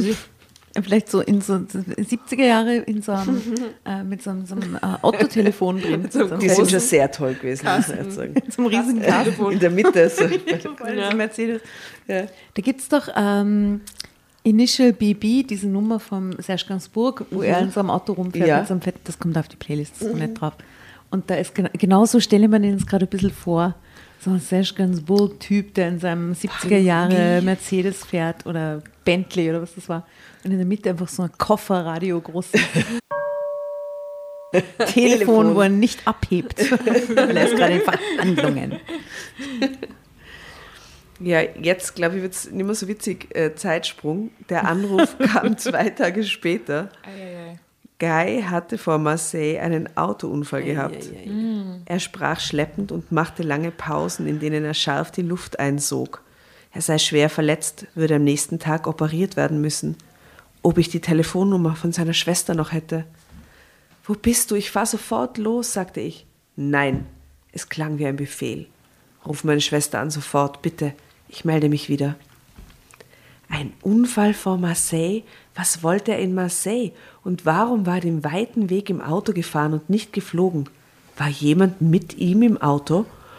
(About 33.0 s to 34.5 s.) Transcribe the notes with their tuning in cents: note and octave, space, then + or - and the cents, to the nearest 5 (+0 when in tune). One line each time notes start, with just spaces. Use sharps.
D5 -20 A#5 +35 C#6 +0